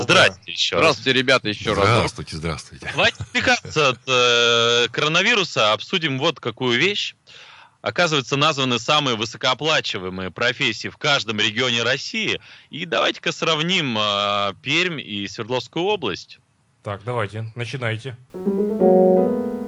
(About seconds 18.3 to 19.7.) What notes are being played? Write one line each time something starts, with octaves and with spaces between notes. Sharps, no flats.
F#3
G3
G#3
A3
F#3 G#3 A#3
A3 B3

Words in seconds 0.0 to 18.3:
Здрасте еще раз. Здравствуйте, ребята, еще раз. Здравствуйте, здравствуйте. Давайте отвлекаться от э, коронавируса, обсудим вот какую вещь. Оказывается, названы самые высокооплачиваемые профессии в каждом регионе России. И давайте-ка сравним э, Пермь и Свердловскую область. Так, давайте, начинайте.